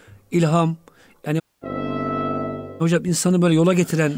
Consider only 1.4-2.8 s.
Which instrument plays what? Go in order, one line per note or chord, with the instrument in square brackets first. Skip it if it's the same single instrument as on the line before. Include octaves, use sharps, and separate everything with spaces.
[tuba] G1 [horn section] C4 E5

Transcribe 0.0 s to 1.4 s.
ilham yani